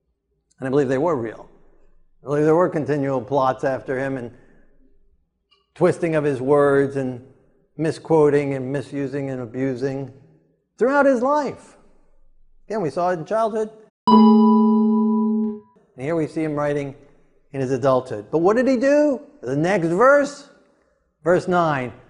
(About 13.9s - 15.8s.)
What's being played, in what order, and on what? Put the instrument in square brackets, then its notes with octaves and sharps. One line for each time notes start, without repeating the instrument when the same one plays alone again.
[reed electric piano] A3 G#4 [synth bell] B5